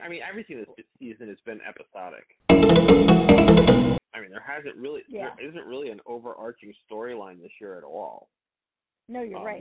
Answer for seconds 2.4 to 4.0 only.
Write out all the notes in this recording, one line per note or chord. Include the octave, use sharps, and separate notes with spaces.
F#2 E4
A4
E3
B4
F#2 A4
E3 F#4
F#2 D4
E4
E3 A4
B4
B1 B4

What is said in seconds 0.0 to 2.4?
I mean, everything this season has been episodic.